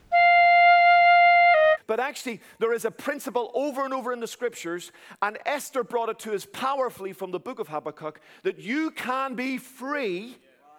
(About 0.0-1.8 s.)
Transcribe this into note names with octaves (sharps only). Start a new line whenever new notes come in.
F5
D#5